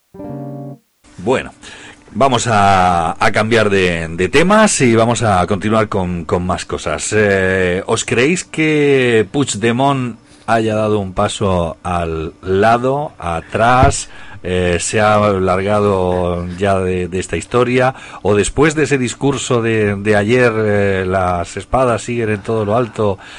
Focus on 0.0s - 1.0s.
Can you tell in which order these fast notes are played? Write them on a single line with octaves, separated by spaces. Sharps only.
G3 D4 A#3 C#3